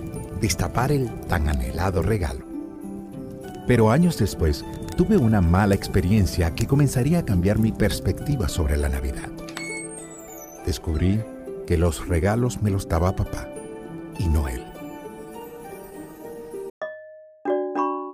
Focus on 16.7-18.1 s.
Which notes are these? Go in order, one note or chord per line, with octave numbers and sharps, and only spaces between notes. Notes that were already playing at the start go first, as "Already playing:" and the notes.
D#5
D4 F#4 D5
D4 F#4 B5 C#6